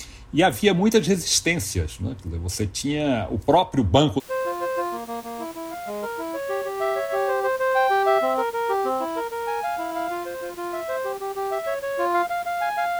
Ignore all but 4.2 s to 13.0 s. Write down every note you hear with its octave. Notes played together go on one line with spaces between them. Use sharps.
C5
F4
C5
F4
A#3
A#3
A#3
E4
E4
F5
G#3
A#4
E4
C#5
G4
G4
E5
C#5
G4
C5
C5
C5
G5
G4
E5
C4
A#4
A#4
G4
C4
E4
A#4
A#4
G#5
F5
E4
F5
F4
C5
F4
F4
E5
C5
G4
G4
G4
E5
C#5
C#5
F4
F5
F5
F5
G#5
F5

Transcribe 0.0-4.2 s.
E havia muitas resistências. Né? Você tinha o próprio Banco